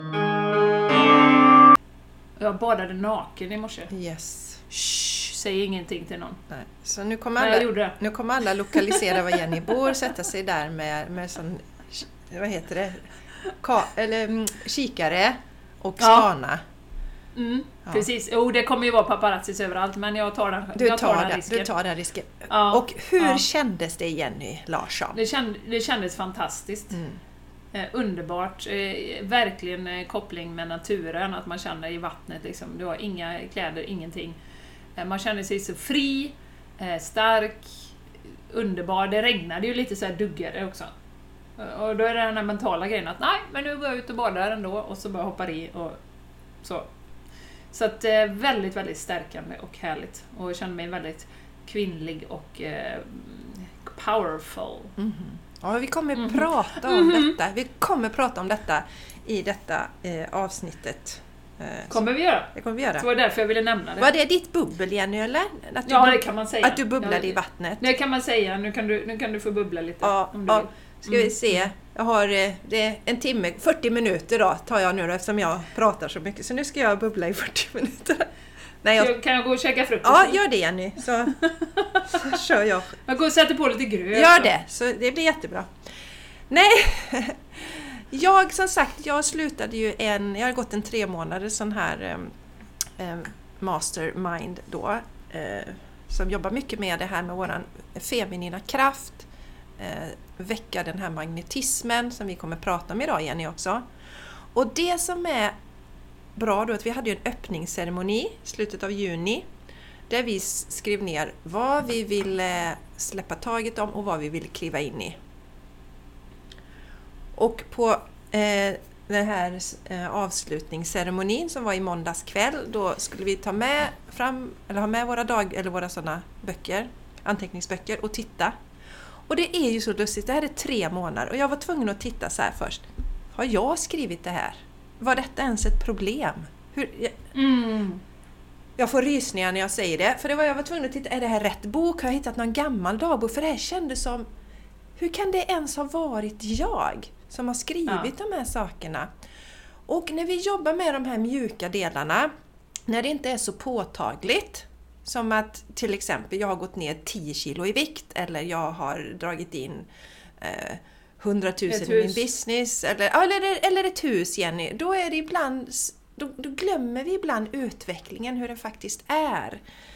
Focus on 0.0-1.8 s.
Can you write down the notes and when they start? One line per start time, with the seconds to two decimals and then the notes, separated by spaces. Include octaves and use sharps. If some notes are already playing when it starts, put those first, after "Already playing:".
Already playing: D#3
0.13 G#3
0.51 G#3
0.89 D3 C4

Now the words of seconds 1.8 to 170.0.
Jag badade naken i morse. Yes. Shh, säg ingenting till någon. Nej. Så nu kommer, jag alla, gjorde det. nu kommer alla lokalisera var Jenny bor, sätta sig där med, med sån, vad heter det, Ka, eller, mm, kikare och Ja. spana. Mm, Ja. Precis. Jo, det kommer ju vara paparazzis överallt, men jag tar den, Du jag tar tar, den den, risken. du tar den risken. Ja, Och hur ja. kändes det Jenny Larsson? Det, känd, det kändes fantastiskt. Mm. Eh, underbart. Eh, verkligen eh, koppling med naturen, att man känner i vattnet liksom. Du har inga kläder, ingenting. Eh, man känner sig så fri, eh, stark, underbar. Det regnade ju lite så här duggare också. Eh, Och då är det den här mentala grejen att nej, men nu går jag ut och badar ändå och så bara hoppar i och så. Så att eh, väldigt, väldigt stärkande och härligt. Och jag känner mig väldigt kvinnlig och eh, powerful. Mhm. Ja, vi kommer Mhm. prata om Mhm. detta. Vi kommer prata om detta i detta eh, avsnittet. Eh, så kommer vi göra. det kommer vi Så göra. det var därför jag ville nämna det. Var det ditt bubbel Jenny eller? Att Ja, det kan man säga. att du bubblade ja, i vattnet? Det kan man säga. Nu kan du, nu kan du få bubbla lite Ja, om du ja. vill. Ska vi Mm. se. Jag har eh, det en timme, 40 minuter då tar jag nu då, eftersom jag pratar så mycket. Så nu ska jag bubbla i 40 minuter. Nej, jag, Kan jag gå och käka frukost? ja, gör det Jenny. Så, så kör jag. Jag går och sätter på lite gröt. Gör det, så det blir jättebra. Nej, jag som sagt, jag slutade ju en, jag har gått en tre månader sån här em, mastermind då. Eh, som jobbar mycket med det här med våran feminina kraft. Eh, väcka den här magnetismen som vi kommer prata om idag Jenny också. Och det som är bra då att vi hade ju en öppningsceremoni i slutet av juni där vi skrev ner vad vi ville släppa taget om och vad vi ville kliva in i. Och på eh, den här eh, avslutningsceremonin som var i måndags kväll, då skulle vi ta med fram, eller ha med våra dag, eller våra sådana böcker, anteckningsböcker och titta. Och det är ju så lustigt, det här är tre månader och jag var tvungen att titta så här först. Har jag skrivit det här? Var detta ens ett problem? Hur, jag, Mm. jag får rysningar när jag säger det, för det var jag var tvungen att titta, är det här rätt bok? Har jag hittat någon gammal dagbok? För det här kändes som, hur kan det ens ha varit jag som har skrivit de här sakerna? Och när vi jobbar med de här mjuka delarna, när det inte är så påtagligt, som att till exempel jag har gått ner 10 kilo i vikt eller jag har dragit in eh, 100 000 Ett i min business eller, eller, eller ett hus Jenny. Då är det ibland då, då glömmer vi ibland utvecklingen, hur den faktiskt är.